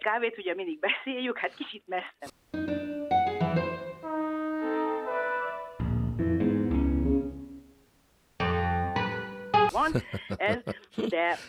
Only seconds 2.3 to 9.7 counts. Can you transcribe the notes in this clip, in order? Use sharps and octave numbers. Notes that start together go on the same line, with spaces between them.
D#4
D4
F#5
G#4
E3
C5
D#4
C4 A4
B4 D5 E5
D1 A#1
F2 E3
E2 G#2
C#2 C#4
C#3
F2
B4
G#4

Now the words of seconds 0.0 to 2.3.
kávét, ugye mindig beszéljük, hát kicsit messze